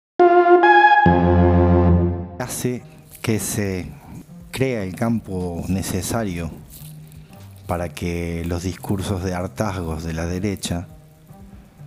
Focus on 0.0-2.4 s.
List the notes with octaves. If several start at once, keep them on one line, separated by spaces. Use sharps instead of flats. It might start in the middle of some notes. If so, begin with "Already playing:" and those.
F4
G#5
F2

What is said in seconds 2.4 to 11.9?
hace que se crea el campo necesario para que los discursos de hartazgos de la derecha